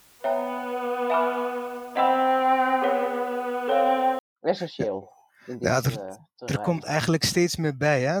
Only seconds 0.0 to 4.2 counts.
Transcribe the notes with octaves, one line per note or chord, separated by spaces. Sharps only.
B3 C#5 E5 G5 A#5
E5 G#5 B5 D6 F6
C4 D#5 F#5 B5 E6
B3 G#4 C#5 F#5
C4 A4 C#5 F5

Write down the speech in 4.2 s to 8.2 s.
essentieel. Ja, er- komt eigenlijk steeds meer bij, hè?